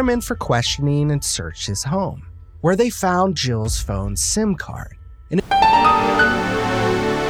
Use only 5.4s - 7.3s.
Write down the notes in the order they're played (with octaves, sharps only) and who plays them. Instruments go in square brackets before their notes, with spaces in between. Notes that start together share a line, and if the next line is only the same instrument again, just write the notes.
[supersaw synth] G3 A#3 D4 A4 [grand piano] G5
[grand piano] A5
A#5
D#6
[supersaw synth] A2 F#3 C4 F#4 A4 [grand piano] F#6
[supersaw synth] D3 A3 D4 F#4 A4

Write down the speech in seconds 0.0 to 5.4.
him in for questioning and searched his home, where they found Jill's phone SIM card, an